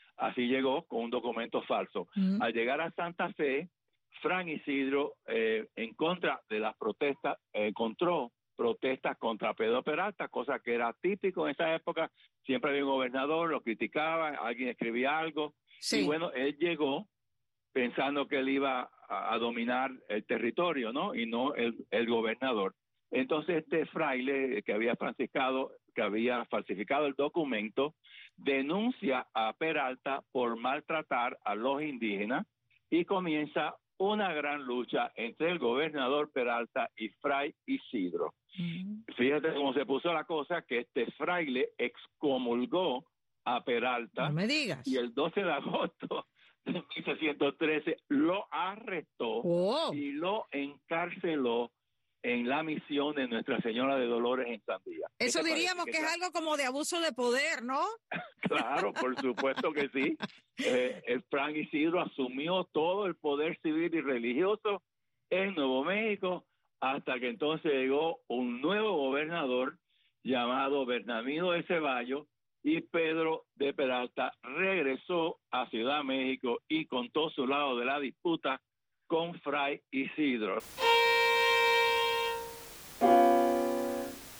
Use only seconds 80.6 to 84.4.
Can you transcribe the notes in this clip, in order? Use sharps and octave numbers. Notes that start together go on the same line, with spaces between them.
A#4 C5
B3 C#4 F4 G4 F5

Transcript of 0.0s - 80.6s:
así llegó con un documento falso. Al llegar a Santa Fe, Fran Isidro, eh, en contra de las protestas, encontró protestas contra Pedro Peralta, cosa que era típico en esa época, siempre había un gobernador, lo criticaban, alguien escribía algo, y bueno, él llegó pensando que él iba a, dominar el territorio, ¿no? Y no el, gobernador. Entonces este fraile que había franciscado, que había falsificado el documento, denuncia a Peralta por maltratar a los indígenas y comienza una gran lucha entre el gobernador Peralta y Fray Isidro. Mm. Fíjate cómo se puso la cosa, que este fraile excomulgó a Peralta. me digas. Y el 12 de agosto en 1613 lo arrestó oh. y lo encarceló en la misión de Nuestra Señora de Dolores en Sandía. Eso diríamos que, es algo como de abuso de poder, ¿no? claro, por supuesto que sí. Eh, el Frank Isidro asumió todo el poder civil y religioso en Nuevo México hasta que entonces llegó un nuevo gobernador llamado Bernardino de Ceballos y Pedro de Peralta regresó a Ciudad México y contó su lado de la disputa con Fray Isidro.